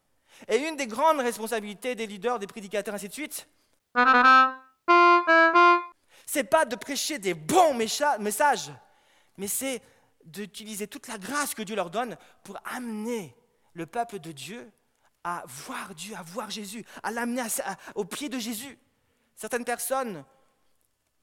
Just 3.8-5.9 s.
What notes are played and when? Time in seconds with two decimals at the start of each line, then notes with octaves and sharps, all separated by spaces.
3.97 B3
4.05 C4
4.14 B3
4.23 C4
4.89 F4
5.28 E4
5.54 F4